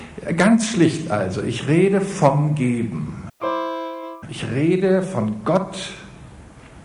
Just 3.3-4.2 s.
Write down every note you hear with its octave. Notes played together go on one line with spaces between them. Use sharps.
E4 C5 C6 D6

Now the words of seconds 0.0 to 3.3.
Ganz schlicht also, ich rede vom Geben.